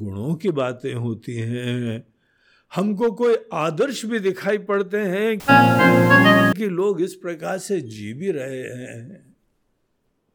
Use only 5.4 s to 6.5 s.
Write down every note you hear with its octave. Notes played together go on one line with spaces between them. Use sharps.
A#2 F3 C4 C#4
A#2 F3 C4 C5
G3 C#4 F4 C#5
D#5